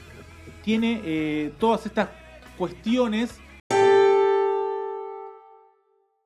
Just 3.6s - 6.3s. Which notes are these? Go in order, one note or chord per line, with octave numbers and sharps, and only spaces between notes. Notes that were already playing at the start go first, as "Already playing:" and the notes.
G4 A4 G5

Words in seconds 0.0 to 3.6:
tiene eh, todas estas cuestiones,